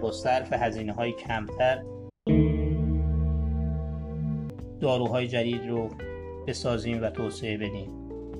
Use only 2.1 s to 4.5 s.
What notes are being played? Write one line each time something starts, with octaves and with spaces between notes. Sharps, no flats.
D2 D#3 A3